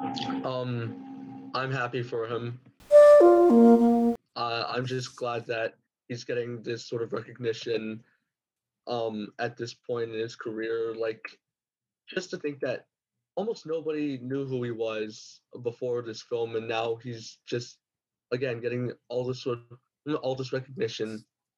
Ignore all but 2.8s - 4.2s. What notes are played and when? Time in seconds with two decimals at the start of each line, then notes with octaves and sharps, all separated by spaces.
2.92 D5
3.21 F4
3.50 A#3
3.79 A#3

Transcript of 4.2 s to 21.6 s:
Uh, I'm just glad that he's getting this sort of recognition um, at this point in his career. Like, just to think that almost nobody knew who he was before this film, and now he's just again getting all this sort of all this recognition.